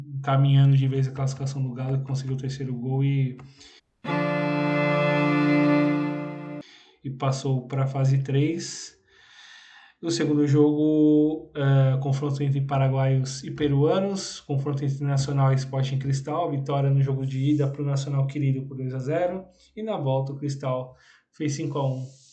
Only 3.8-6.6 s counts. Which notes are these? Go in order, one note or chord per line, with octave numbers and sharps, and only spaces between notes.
D3 F3 D4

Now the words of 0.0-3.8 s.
encaminhando de vez a classificação do Galo, que conseguiu o terceiro gol e,